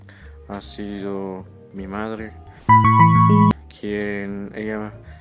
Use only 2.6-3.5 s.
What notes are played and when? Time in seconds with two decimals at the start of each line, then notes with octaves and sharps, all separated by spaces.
2.69 A2 B5
2.84 A2 C#6
2.99 E3 B5
3.15 A2
3.30 G#3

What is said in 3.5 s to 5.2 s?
quien ella